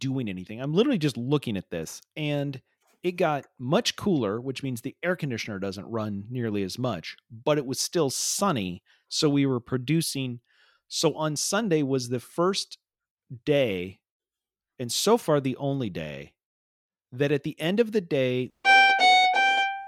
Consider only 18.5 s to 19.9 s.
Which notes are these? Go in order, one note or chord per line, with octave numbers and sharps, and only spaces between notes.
G5
F#5
G5